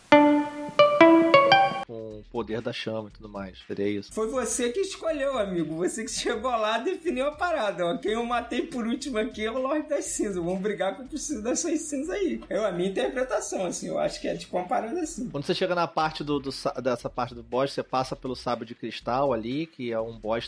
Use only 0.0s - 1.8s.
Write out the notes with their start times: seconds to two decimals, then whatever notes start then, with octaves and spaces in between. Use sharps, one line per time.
0.12 D4
0.79 D5
1.01 E4
1.34 C#5
1.52 G5